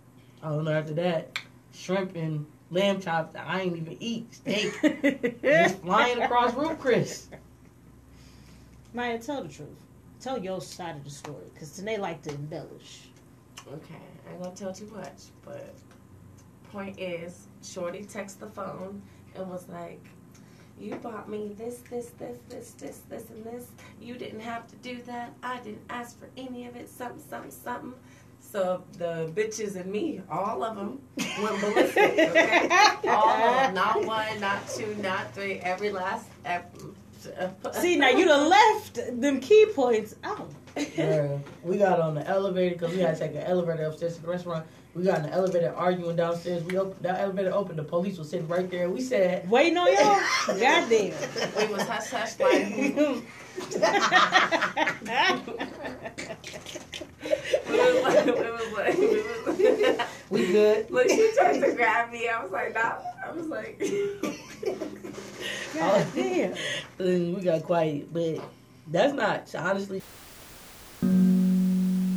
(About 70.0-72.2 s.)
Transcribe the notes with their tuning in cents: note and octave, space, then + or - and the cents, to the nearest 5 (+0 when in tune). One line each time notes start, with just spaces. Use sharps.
F#3 +0 A#3 +0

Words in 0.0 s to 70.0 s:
I don't know. After that, shrimp and lamb chops. that I ain't even eat steak. just flying across room, Chris. Maya, tell the truth. Tell your side of the story, cause today like to embellish. Okay, I ain't gonna tell too much, but point is, Shorty texted the phone and was like, "You bought me this, this, this, this, this, this, and this. You didn't have to do that. I didn't ask for any of it. Something, something, something." So the bitches and me, all of them, went ballistic. Okay, all of them, not one, not two, not three, every last. Every, See, now you done left them key points out. Bruh, we got on the elevator because we had to take an elevator upstairs to the restaurant. We got in the elevator arguing downstairs. We opened the elevator opened. The police was sitting right there. We said, Waiting on y'all? Goddamn. we was hush hush like. Hmm. we was like, we was like, we was like, "We good." Look, she tried to grab me. I was like, nah. I was like, Goddamn. Then we got quiet, but that's not honestly.